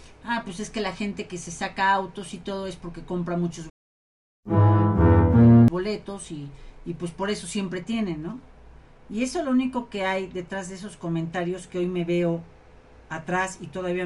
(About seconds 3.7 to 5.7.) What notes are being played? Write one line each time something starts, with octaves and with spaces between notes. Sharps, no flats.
G#2 E3
E2 G2
A#2 A#3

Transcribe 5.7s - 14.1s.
boletos y, y pues por eso siempre tienen, ¿no? Y eso es lo único que hay detrás de esos comentarios que hoy me veo atrás y todavía